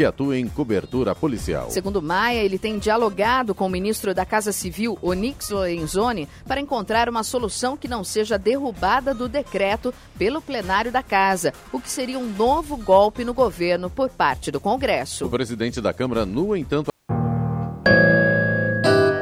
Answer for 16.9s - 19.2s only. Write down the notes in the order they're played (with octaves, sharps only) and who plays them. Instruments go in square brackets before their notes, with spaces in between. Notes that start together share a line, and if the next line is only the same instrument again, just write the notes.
[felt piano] D#1 A#2
[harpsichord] B1 [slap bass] A2 G3 [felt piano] E3 C5 C#5 [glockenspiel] G#6
[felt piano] G1 D#5 F#6 [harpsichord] E4 G4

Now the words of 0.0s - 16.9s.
atuem cobertura policial. Segundo Maia, ele tem dialogado com o ministro da Casa Civil, Onix Lorenzoni, para encontrar uma solução que não seja derrubada do decreto pelo plenário da Casa, o que seria um novo golpe no governo por parte do Congresso. O presidente da Câmara, no entanto,